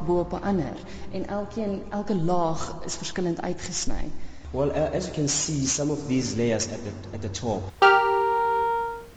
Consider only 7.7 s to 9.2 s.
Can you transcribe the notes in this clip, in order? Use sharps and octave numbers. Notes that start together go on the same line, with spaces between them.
G4 A#4 F6